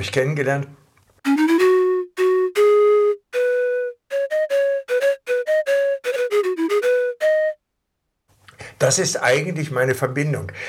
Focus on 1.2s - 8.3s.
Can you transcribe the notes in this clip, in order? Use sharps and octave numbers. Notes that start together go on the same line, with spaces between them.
C#4
D#4
E4
F#4
F#4
G#4
B4
C#5
D#5
C#5
B4
C#5
B4
D#5
C#5
B4
C#5
B4
G#4
F#4
E4
G#4
B4
D#5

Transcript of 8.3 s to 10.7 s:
Das ist eigentlich meine Verbindung.